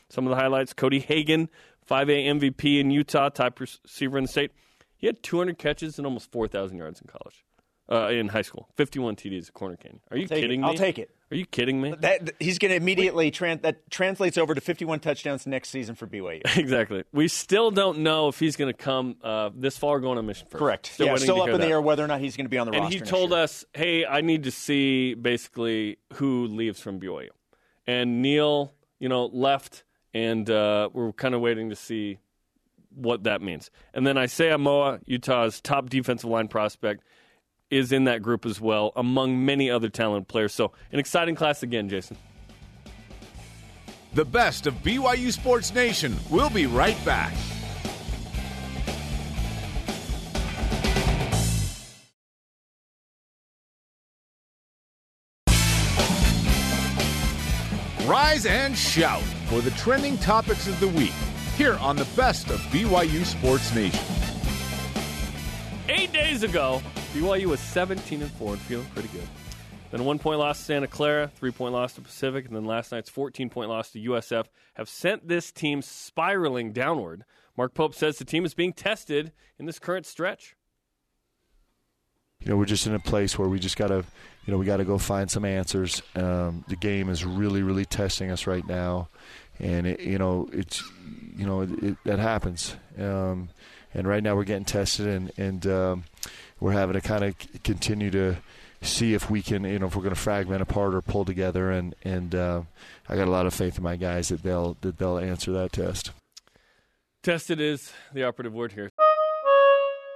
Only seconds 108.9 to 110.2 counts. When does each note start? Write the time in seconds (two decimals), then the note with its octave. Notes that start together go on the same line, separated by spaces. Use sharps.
108.99 D#5
109.45 C#5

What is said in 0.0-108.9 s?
Some of the highlights Cody Hagen, 5A MVP in Utah, top receiver in the state. He had 200 catches and almost 4,000 yards in college. Uh, in high school. 51 TDs at Corner Canyon. Are you take it. kidding me? I'll take it. Are you kidding me? That he's going to immediately that translates over to 51 touchdowns next season for BYU. exactly. We still don't know if he's going to come uh, this far going on mission first. Correct. Still yeah, still up in the air whether or not he's going to be on the and roster. he next told us, "Hey, I need to see basically who leaves from BYU." And Neil, you know, left, and uh, we're kind of waiting to see what that means. And then Isaiah Moa, Utah's top defensive line prospect, is in that group as well, among many other talented players. So, an exciting class again, Jason. The best of BYU Sports Nation. We'll be right back. Rise and shout for the trending topics of the week here on the best of BYU Sports Nation. Eight days ago, BYU was 17 and four and feeling pretty good. Then one point loss to Santa Clara, three point loss to Pacific, and then last night's 14 point loss to USF have sent this team spiraling downward. Mark Pope says the team is being tested in this current stretch. you know, we're just in a place where we just got to, you know, we got to go find some answers. Um, the game is really, really testing us right now, and it, you know, it's, you know, it, it, that happens. Um, and right now we're getting tested, and and um, we're having to kind of continue to see if we can, you know, if we're going to fragment apart or pull together. And and uh, I got a lot of faith in my guys that they'll that they'll answer that test. Tested is the operative word here.